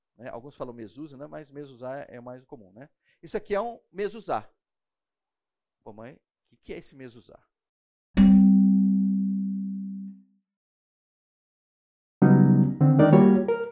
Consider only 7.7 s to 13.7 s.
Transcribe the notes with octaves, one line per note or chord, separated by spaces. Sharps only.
G3 C4
C#3 F#3 G3 B3 C#4 D#4
D3 D#3 C4
D#3 G#3 D4 D#4 A#4 D5
G3 A#3 F4 F#4 C#5
A#4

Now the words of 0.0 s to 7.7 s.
Né? Alguns falam mesusa, né? mas mesuzá é mais comum. Né? Isso aqui é um mesuzá. Pô, mãe, o que, que é esse mesuzá?